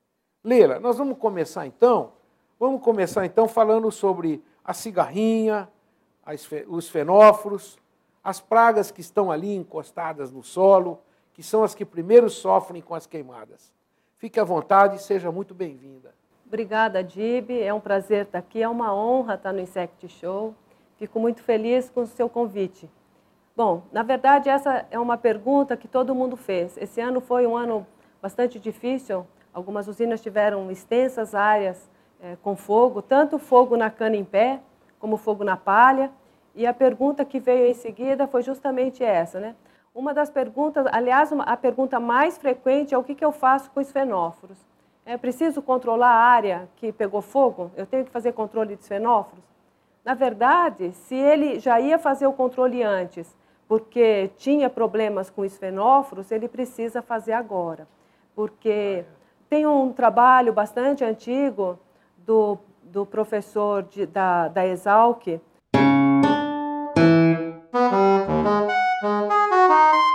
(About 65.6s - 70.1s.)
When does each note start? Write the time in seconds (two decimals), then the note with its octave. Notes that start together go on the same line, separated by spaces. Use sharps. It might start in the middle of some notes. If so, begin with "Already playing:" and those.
65.74 C#3
66.23 D4
66.96 E3
67.74 B3
67.91 G3
68.27 D#2
68.44 G#3
68.68 F#5
69.02 G#3
69.30 G#4
69.51 F#4
69.69 D#4
69.93 C6